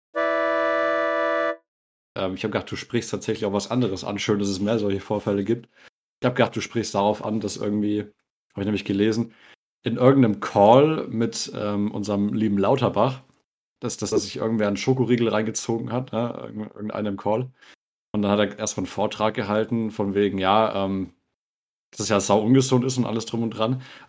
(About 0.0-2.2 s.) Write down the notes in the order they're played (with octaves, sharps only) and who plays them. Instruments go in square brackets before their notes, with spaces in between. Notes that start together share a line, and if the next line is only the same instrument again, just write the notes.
[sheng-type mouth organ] E4 B4 D5